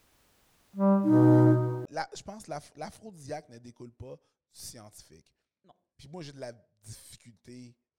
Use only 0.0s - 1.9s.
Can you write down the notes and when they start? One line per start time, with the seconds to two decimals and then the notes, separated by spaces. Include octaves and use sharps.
0.76 G3
1.05 B2 D#4